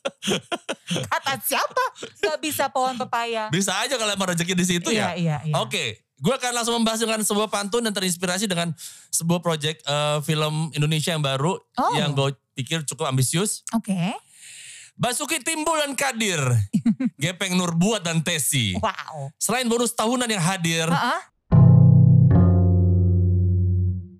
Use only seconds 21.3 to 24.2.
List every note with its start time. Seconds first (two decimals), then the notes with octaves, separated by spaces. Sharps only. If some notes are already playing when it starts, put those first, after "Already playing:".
21.52 G#2 C3 E3
22.31 F#2 F3